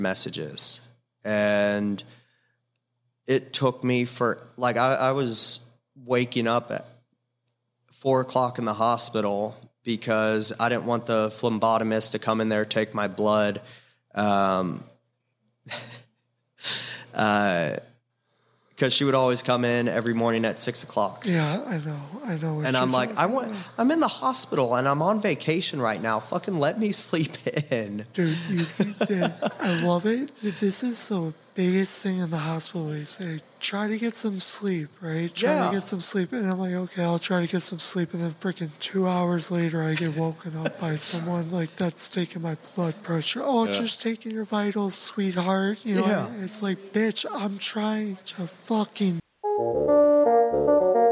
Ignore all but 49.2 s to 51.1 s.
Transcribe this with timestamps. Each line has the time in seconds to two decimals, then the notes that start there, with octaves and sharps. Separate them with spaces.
49.44 G#4
49.58 A#2
49.73 D2
49.87 D4
50.25 A#3
50.52 D2
50.67 D4
50.80 F#3
50.94 A#3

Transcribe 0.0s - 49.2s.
messages, and it took me for like I, I was waking up at four o'clock in the hospital because I didn't want the phlebotomist to come in there take my blood. Um, uh, because she would always come in every morning at six o'clock. Yeah, I know. I know. And I'm like, I want, about. I'm in the hospital and I'm on vacation right now. Fucking let me sleep in. Dude, you, you. I love it. This is the biggest thing in the hospital. They say, try to get some sleep, right? Try Yeah. to get some sleep. And I'm like, okay, I'll try to get some sleep. And then freaking two hours later, I get woken up by someone like that's taking my blood pressure. Oh, Yeah. just taking your vitals, sweetheart. You know, Yeah. it's like, bitch, I'm trying to fucking